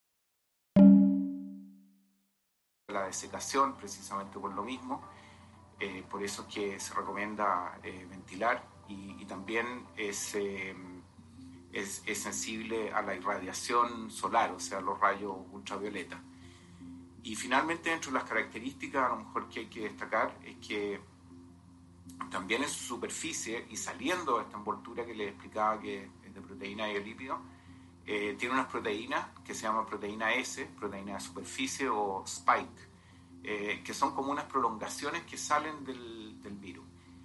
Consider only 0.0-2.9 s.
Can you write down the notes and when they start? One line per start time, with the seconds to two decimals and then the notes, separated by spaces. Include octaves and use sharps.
0.76 G3 C#4